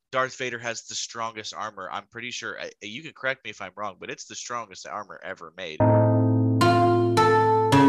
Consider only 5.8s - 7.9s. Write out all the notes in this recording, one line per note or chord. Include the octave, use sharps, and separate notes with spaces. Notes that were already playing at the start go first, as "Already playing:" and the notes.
Already playing: A2 A3 C4 D#4
F4
A4
C#3